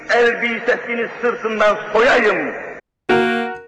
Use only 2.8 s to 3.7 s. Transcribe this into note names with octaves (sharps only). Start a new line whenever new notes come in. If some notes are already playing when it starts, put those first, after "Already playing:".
A#3 F#4 A#4